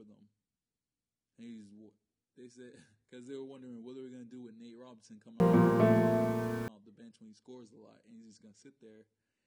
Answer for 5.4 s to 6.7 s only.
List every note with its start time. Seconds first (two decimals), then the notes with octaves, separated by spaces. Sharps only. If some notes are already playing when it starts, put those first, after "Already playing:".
Already playing: A#2 F3 G3 A#3
5.54 A#2
5.80 A3